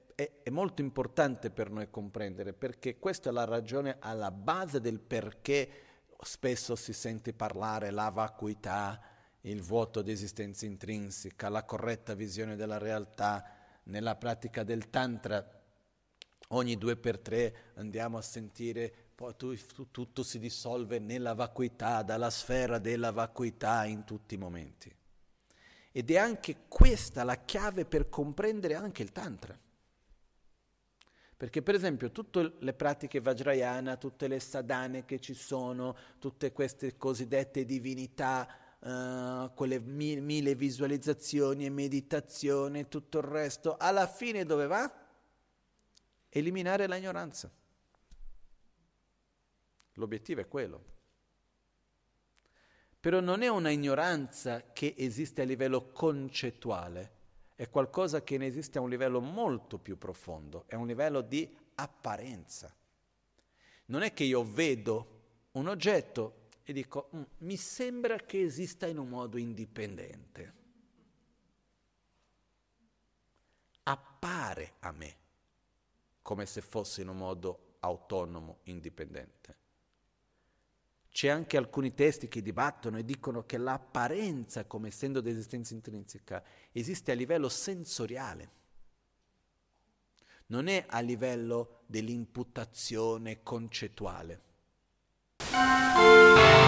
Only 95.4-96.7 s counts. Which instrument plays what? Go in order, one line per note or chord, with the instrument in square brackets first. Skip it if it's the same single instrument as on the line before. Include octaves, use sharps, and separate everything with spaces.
[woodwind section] C4 [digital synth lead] F#5
[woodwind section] G3 C4 F4 [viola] A4 F5 [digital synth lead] C6
[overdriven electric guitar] D#2 C3 [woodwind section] E5 A#5 C#6 [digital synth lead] E6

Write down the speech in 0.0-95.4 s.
è, è, molto importante per noi comprendere perché questa è la ragione alla base del perché spesso si sente parlare la vacuità, il vuoto di esistenza intrinseca, la corretta visione della realtà. Nella pratica del Tantra ogni due per tre andiamo a sentire poi tutto si dissolve nella vacuità, dalla sfera della vacuità in tutti i momenti. Ed è anche questa la chiave per comprendere anche il Tantra. Perché per esempio tutte le pratiche Vajrayana, tutte le sadhane che ci sono, tutte queste cosiddette divinità, uh, quelle mille, mille visualizzazioni e meditazione, tutto il resto, alla fine dove va? Eliminare l'ignoranza. L'obiettivo è quello. Però non è una ignoranza che esiste a livello concettuale, è qualcosa che ne esiste a un livello molto più profondo, è un livello di apparenza. Non è che io vedo un oggetto e dico, mm, mi sembra che esista in un modo indipendente. Appare a me come se fosse in un modo autonomo, indipendente. C'è anche alcuni testi che dibattono e dicono che l'apparenza, come essendo di esistenza intrinseca, esiste a livello sensoriale. Non è a livello dell'imputazione concettuale.